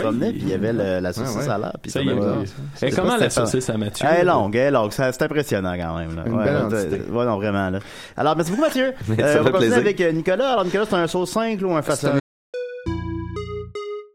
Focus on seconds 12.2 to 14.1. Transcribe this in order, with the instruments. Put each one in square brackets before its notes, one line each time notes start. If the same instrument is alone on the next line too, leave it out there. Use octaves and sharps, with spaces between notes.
[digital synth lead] B4
[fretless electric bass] A#1 F2 [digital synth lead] E4
[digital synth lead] G#4
G#4